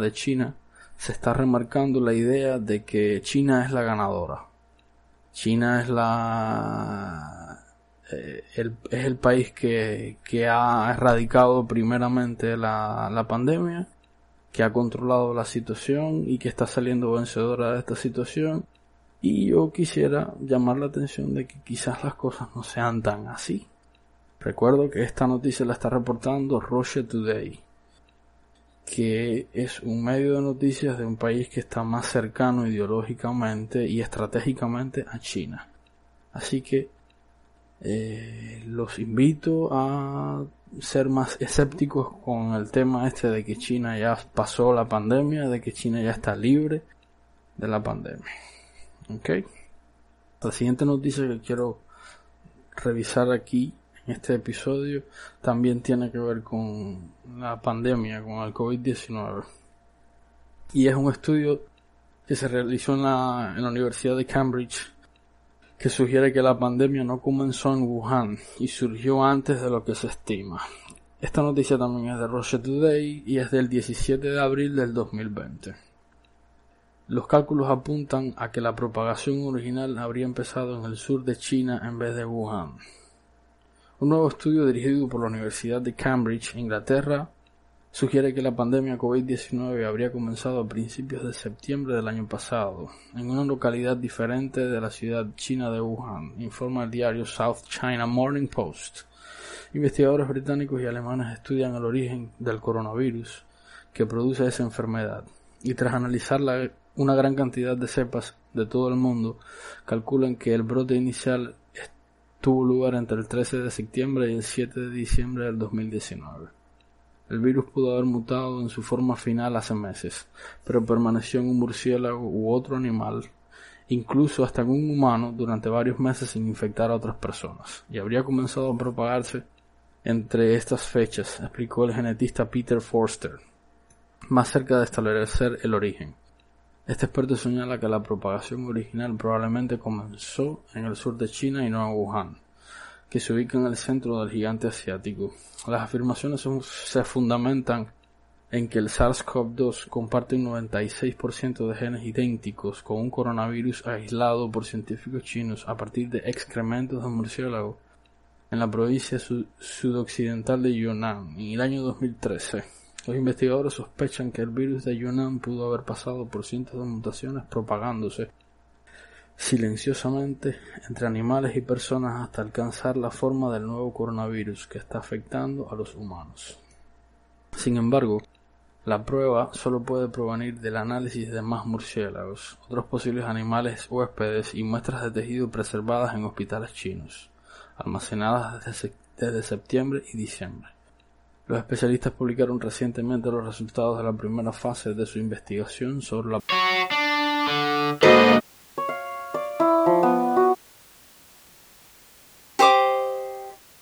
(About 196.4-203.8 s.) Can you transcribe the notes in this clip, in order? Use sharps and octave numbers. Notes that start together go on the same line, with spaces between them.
F#4 C#5
D4
D3
G#2 D3 A#3 F#4 A4 B4 C5 D#5
C#5
F5
D5
E4
F3
B3
F#4
G4 C5 D#5 D6